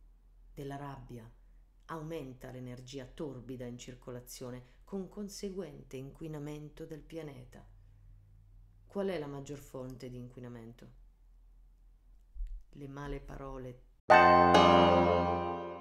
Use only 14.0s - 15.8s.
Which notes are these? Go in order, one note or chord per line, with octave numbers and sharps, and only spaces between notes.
F2 D#5 F#5 G5 A5 C6 G6
G3 G#4